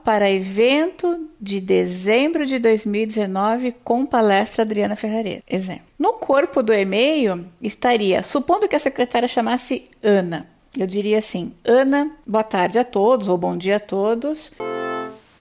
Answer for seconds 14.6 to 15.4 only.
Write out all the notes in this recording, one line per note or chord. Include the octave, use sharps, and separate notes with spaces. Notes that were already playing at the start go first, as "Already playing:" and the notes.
Already playing: C3 A3 C4 F4 A4